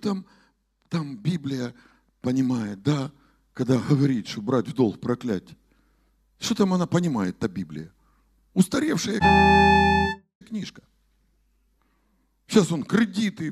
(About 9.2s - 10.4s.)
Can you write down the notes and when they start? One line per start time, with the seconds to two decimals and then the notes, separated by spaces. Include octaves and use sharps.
9.21 E2 G3 G#5 A5